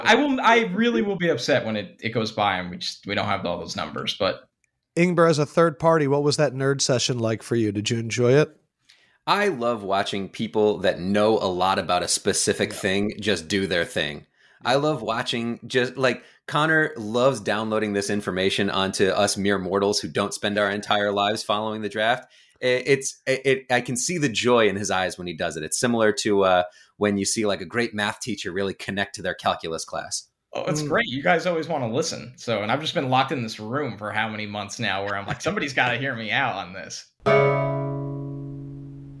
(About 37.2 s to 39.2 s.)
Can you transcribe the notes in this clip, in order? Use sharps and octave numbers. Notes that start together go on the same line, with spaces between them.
C#3 E4 C#5 D5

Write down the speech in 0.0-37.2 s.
I will. I really will be upset when it, it goes by and we just we don't have all those numbers. But Ingber, as a third party, what was that nerd session like for you? Did you enjoy it? I love watching people that know a lot about a specific thing just do their thing. I love watching just like Connor loves downloading this information onto us mere mortals who don't spend our entire lives following the draft. It's it, it I can see the joy in his eyes when he does it. It's similar to uh, when you see like a great math teacher really connect to their calculus class. oh, it's Mm. great. You guys always want to listen. So, and I've just been locked in this room for how many months now, where I'm like, somebody's got to hear me out on this.